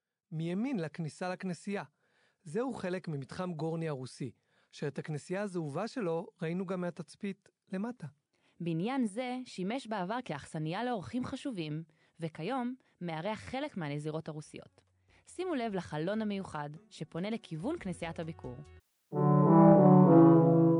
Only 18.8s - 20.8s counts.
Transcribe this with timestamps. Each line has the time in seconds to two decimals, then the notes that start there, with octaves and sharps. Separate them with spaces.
19.13 D3 F#3
19.43 E3 G3
19.75 D3 F#3
20.05 C#3 E3
20.36 C#3 E3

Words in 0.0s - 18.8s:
מימין לכניסה לכנסייה. זהו חלק ממתחם גורני הרוסי, שאת הכנסייה הזהובה שלו ראינו גם מהתצפית למטה. בניין זה שימש בעבר כאכסניה לאורחים חשובים, וכיום מארח חלק מהנזירות הרוסיות. שימו לב לחלון המיוחד שפונה לכיוון כנסיית הביקור,